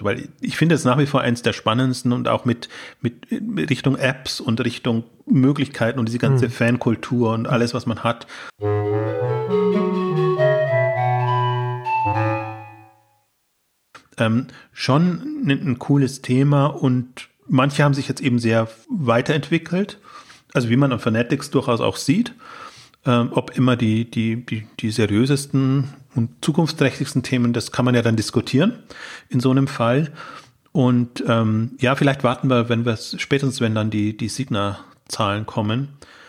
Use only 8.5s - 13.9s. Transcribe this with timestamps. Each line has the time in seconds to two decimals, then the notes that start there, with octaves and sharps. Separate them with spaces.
8.60 G#2 G#4
8.83 G#4
8.90 A2
9.05 B4
9.19 B2
9.27 A4
9.48 F#3 G#4
9.71 G#3 F#4
9.78 F#3
9.93 F#4
10.08 D#3
10.15 F#4
10.37 C#3 D#5
10.66 B2 E5
10.95 B2 F#5
11.18 A5
11.25 B5
11.85 A5
12.05 G#2
12.13 A2 G#5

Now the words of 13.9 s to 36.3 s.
ähm, schon ein, ein cooles Thema und Manche haben sich jetzt eben sehr weiterentwickelt, also wie man an Fanatics durchaus auch sieht. Ähm, ob immer die, die, die, die seriösesten und zukunftsträchtigsten Themen, das kann man ja dann diskutieren in so einem Fall. Und ähm, ja, vielleicht warten wir, wenn wir spätestens, wenn dann die, die Signa-Zahlen kommen.